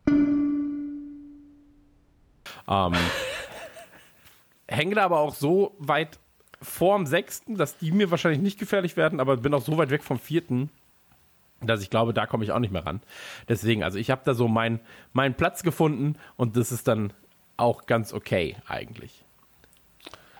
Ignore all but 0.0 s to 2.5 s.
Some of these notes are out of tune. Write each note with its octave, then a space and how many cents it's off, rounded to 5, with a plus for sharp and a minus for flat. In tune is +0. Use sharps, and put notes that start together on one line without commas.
D4 -25